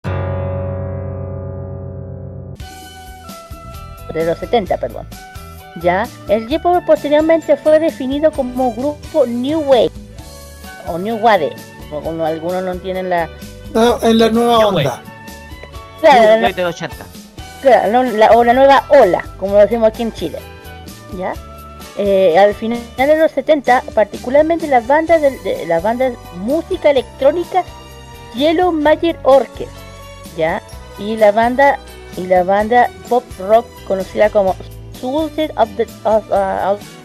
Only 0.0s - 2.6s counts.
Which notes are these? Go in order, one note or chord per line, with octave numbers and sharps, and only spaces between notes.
F#1 C2 F#2